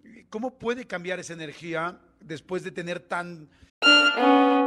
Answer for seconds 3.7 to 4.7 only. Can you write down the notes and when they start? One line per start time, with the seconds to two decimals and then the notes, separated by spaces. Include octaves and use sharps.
3.83 D4 F6
4.17 B3 C#4